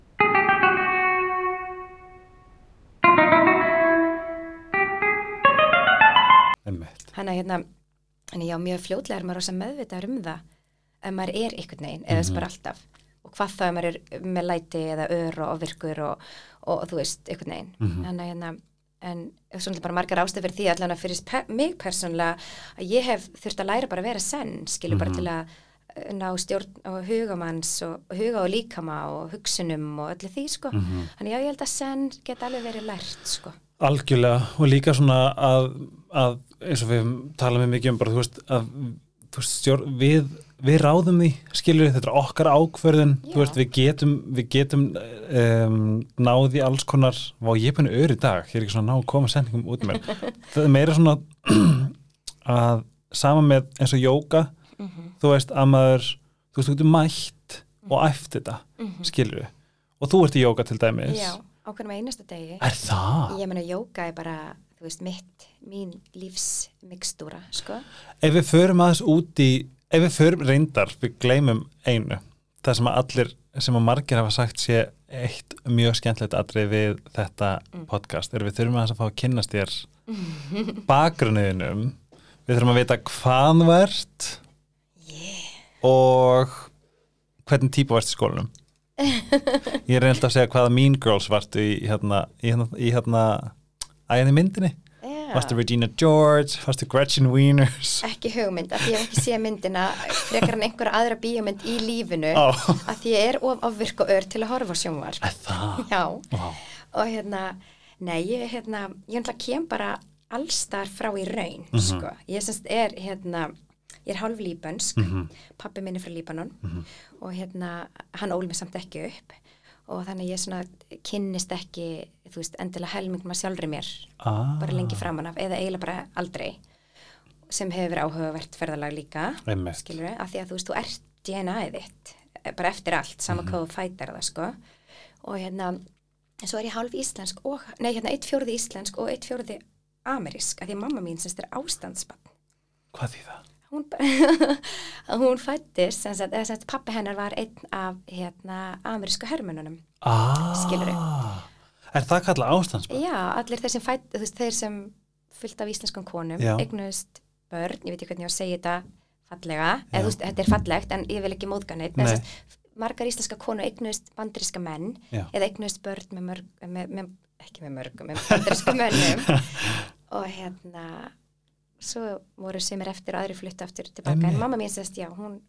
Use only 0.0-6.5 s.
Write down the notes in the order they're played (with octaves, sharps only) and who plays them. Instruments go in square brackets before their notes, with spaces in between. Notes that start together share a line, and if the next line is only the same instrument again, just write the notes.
[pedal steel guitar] G#4
G4
G4
F#4
F#4
F4
D#4
E4
F#4
E4
G4
G#4
C#5
D#5
F5
F#5
A5
B5
C6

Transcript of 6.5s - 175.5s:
Þannig að hérna, en já, ef maður er einhvern veginn, eða þess bara alltaf, og hvað þá ef maður er með læti eða ör og ofvirkur og, og, þú veist, einhvern veginn. Þannig að hérna, en svona bara margar ástæð fyrir því allan að fyrir pe mig persónlega að ég hef þurft að læra bara að vera senn, skilur bara til að eh, ná stjórn á hugamanns og, og huga og líkama og hugsunum og öllu því, sko. Þannig já, ég held að senn get alveg verið lært, sko. algjörlega og líka svona að, að eins og við tala með mikið um bara, þú veist, að þú veist, stjór, við, við ráðum því skilur þetta er okkar ákverðin Já. þú veist, við getum, við getum um, náði alls konar og ég er búin ör í dag, ég er ekki svona ná að koma sendingum út með mér það er meira svona að sama með eins og jóka þú veist, að maður þú veist, þú getur mætt og æft þetta skilur við, og þú ert í jóka til dæmis Já, á hvernig með einasta degi. er það? Ég meina, jóka er bara, þú veist, mitt, mín lífsmikstúra, sko. Ef við förum aðeins út í ef við förum reyndar, við gleymum einu það sem að allir, sem að margir hafa sagt sé eitt mjög skemmtilegt atrið við þetta podcast er við þurfum aðeins að fá að kynnast þér bakgrunniðinum við þurfum að vita hvað þú ert yeah. og hvernig típa varst í skólanum ég er reynd að segja hvaða Mean Girls vartu í hérna í hérna, í hérna æðinni myndinni. Varstu Regina George, varstu Gretchen Wieners Ekki hugmynd, af því ég hef ekki séð myndina frekar en einhverja aðra bíómynd í lífinu Ó. af því ég er of ofvirk og ör til að horfa á sjónvar. Er það? Já, Vá. og hérna, nei, ég, hérna, ég ætla kem bara allstar frá í raun, sko. Ég semst er, hérna, ég er hálf líbönsk, pappi minn er frá Líbanon og hérna, hann ól mig samt ekki upp og þannig ég svona kynnist ekki, þú veist, endilega helming maður sjálfri mér, Ah. bara lengi framan af, eða eiginlega bara aldrei sem hefur verið áhugavert ferðalag líka skilur af því að þú veist, þú ert DNA-ið þitt eh, bara eftir allt, sama Mhm. hvað þú fætar það sko og hérna en svo er ég hálf íslensk og, nei hérna eitt fjórði íslensk og eitt fjórði amerísk, af því að mamma mín semst er ástandsbann Hvað því það? Hún, hún fættist sem sagt pappi hennar var einn af hérna amerísku hermönunum Ah, Skilurðu? Er það kallað ástandsbað? já, allir þeir sem fætt, þú veist, þeir sem fullt af íslenskum konum, Já. eignuðust börn, ég veit ekki hvernig ég á að segja þetta fallega, eða þú veist, þetta er fallegt en ég vil ekki móðga neitt, Nei. en þess að margar íslenska konur eignuðust bandaríska menn Já. eða eignuðust börn með mörg, með, með, ekki með mörgum, með bandaríska mönnum og hérna svo voru semir eftir og aðri fluttu aftur tilbaka, en mamma mín sérst, já, hún,